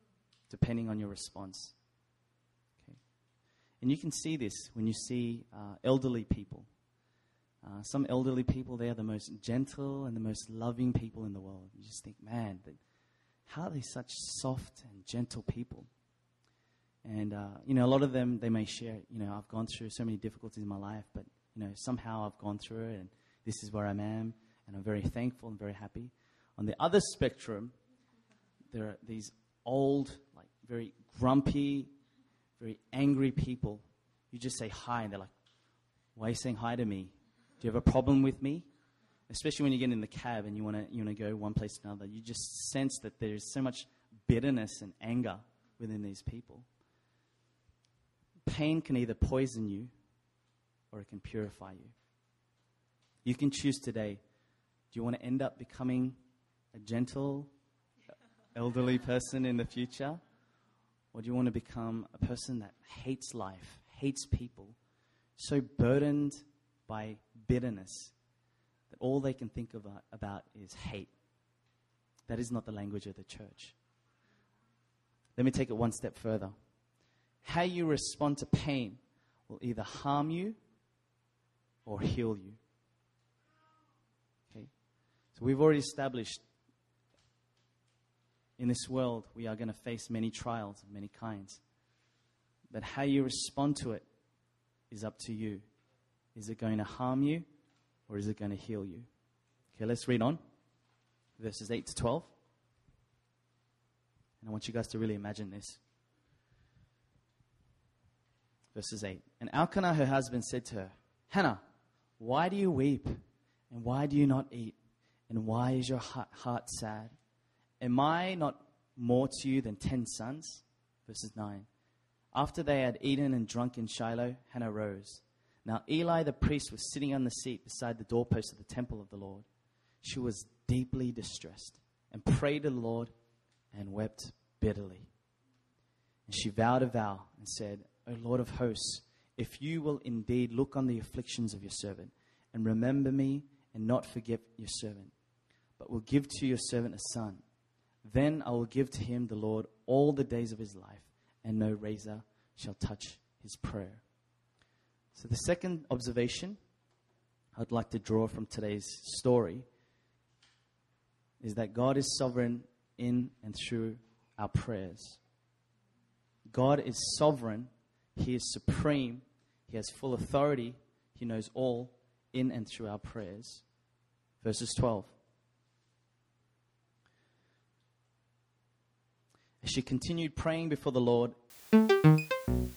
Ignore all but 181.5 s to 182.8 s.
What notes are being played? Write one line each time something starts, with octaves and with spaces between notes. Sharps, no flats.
A3
G4
D#3
D#7
C5
B1